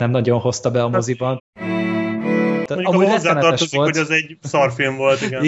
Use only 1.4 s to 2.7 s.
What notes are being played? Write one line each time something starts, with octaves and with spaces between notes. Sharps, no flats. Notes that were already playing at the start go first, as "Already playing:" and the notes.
A2 F#3 A3 E4
D3 F#3 A3 E4 B4